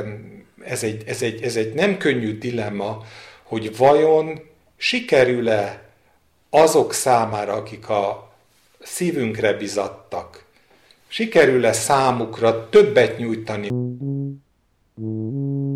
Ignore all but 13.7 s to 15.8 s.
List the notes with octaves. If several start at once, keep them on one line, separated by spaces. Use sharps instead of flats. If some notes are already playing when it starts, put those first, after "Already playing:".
Already playing: B2
C#3
A2
C#3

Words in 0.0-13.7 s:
ez egy, ez egy, ez egy nem könnyű dilemma, hogy vajon sikerül-e azok számára, akik a szívünkre bizattak, sikerül-e számukra többet nyújtani